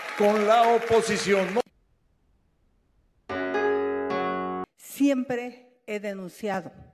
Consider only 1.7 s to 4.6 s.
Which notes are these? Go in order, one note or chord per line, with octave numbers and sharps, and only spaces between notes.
F#2
G#4
F#3